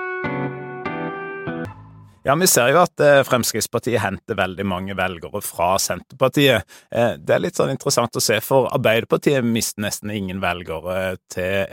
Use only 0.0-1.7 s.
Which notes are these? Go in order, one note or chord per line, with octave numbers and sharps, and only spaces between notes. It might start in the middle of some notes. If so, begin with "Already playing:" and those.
Already playing: F#4
C#3 F#3 B3 D4
E3 B3 D4 G4
E3 B3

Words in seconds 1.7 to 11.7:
Ja, vi ser jo at eh, Fremskrittspartiet henter veldig mange velgere fra Senterpartiet. Eh, det er litt sånn interessant å se, for Arbeiderpartiet mister nesten ingen velgere til